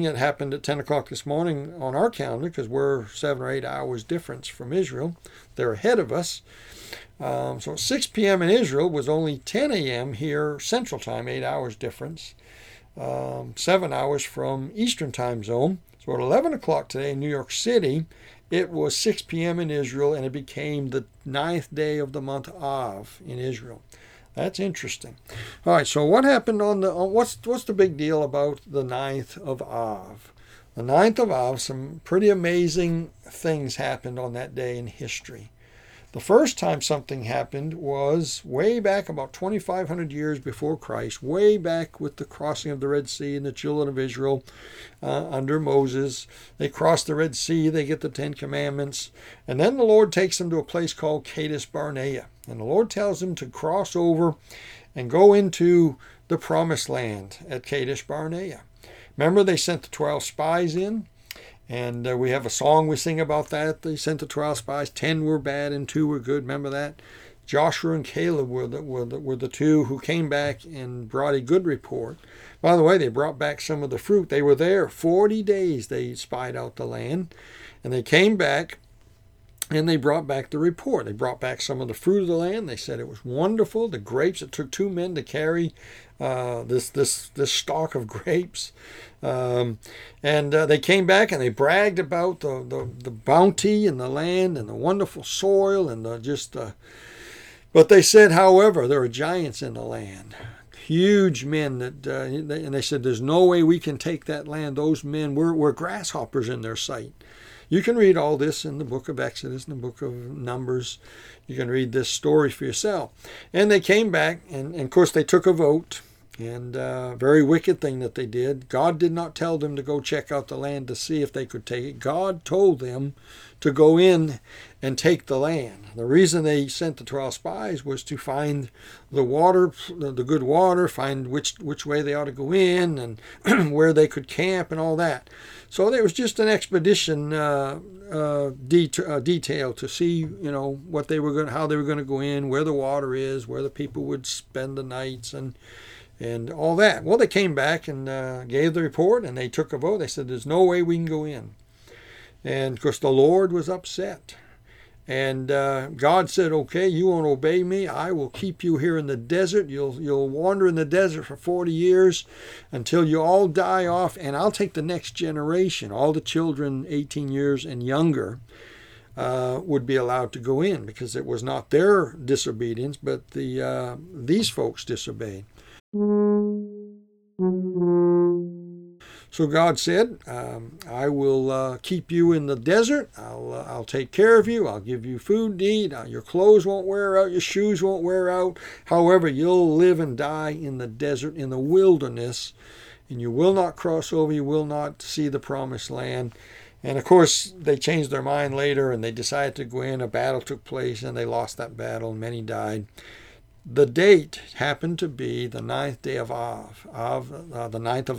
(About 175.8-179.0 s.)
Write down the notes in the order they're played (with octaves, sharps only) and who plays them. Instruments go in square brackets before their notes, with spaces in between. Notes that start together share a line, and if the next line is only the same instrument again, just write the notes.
[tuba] G#3
F#3
F3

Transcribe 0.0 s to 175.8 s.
It happened at 10 o'clock this morning on our calendar because we're seven or eight hours difference from Israel. They're ahead of us. Um, so 6 p.m. in Israel was only 10 a.m. here Central Time, eight hours difference. Um, seven hours from Eastern Time Zone. So at 11 o'clock today in New York City, it was 6 p.m. in Israel, and it became the ninth day of the month Av in Israel. That's interesting. All right, so what happened on the on, what's what's the big deal about the ninth of Av? The ninth of Av, some pretty amazing things happened on that day in history. The first time something happened was way back about 2,500 years before Christ, way back with the crossing of the Red Sea and the children of Israel uh, under Moses. They cross the Red Sea, they get the Ten Commandments, and then the Lord takes them to a place called Kadesh Barnea. And the Lord tells them to cross over and go into the promised land at Kadesh Barnea. Remember, they sent the 12 spies in? And uh, we have a song we sing about that. They sent the 12 spies. 10 were bad and 2 were good. Remember that? Joshua and Caleb were the, were, the, were the two who came back and brought a good report. By the way, they brought back some of the fruit. They were there 40 days, they spied out the land. And they came back and they brought back the report. They brought back some of the fruit of the land. They said it was wonderful. The grapes, it took two men to carry uh, this, this, this stalk of grapes. Um, and uh, they came back and they bragged about the, the, the, bounty and the land and the wonderful soil and the, just. Uh, but they said, however, there are giants in the land, huge men that, uh, and they said, there's no way we can take that land. Those men were, were grasshoppers in their sight. You can read all this in the book of Exodus, in the book of Numbers. You can read this story for yourself. And they came back, and, and of course, they took a vote and uh, very wicked thing that they did. God did not tell them to go check out the land to see if they could take it. God told them to go in and take the land. The reason they sent the 12 spies was to find the water, the good water, find which, which way they ought to go in and where they could camp and all that. So there was just an expedition uh, uh, det- uh, detail to see, you know, what they were going, how they were going to go in, where the water is, where the people would spend the nights, and and all that. Well, they came back and uh, gave the report, and they took a vote. They said, "There's no way we can go in," and of course the Lord was upset. And uh, God said, "Okay, you won't obey me. I will keep you here in the desert. You'll you'll wander in the desert for 40 years until you all die off, and I'll take the next generation, all the children 18 years and younger." Uh, would be allowed to go in because it was not their disobedience, but the uh, these folks disobeyed.